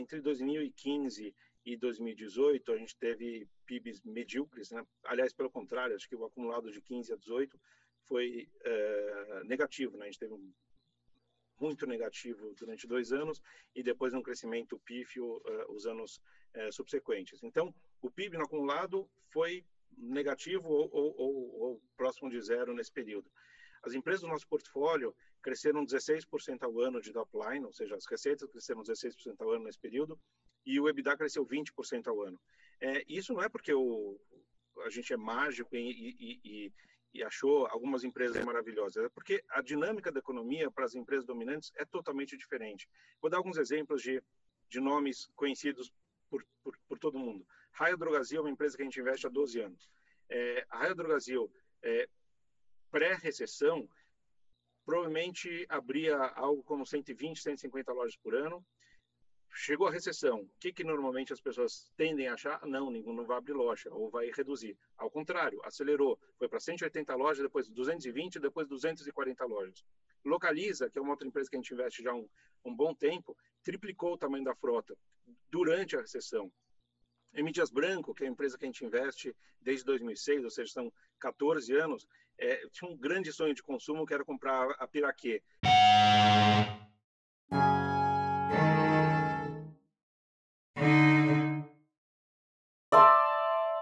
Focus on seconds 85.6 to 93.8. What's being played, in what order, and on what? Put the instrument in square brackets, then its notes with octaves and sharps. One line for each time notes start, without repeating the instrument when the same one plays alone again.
[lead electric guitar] G#2 F#5
[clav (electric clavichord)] F#2 C#3 G#4 [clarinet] C#4 [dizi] G#5
[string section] C#2 D#3 [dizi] A4
[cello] D3 D#4
[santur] D5 E5 A5 C6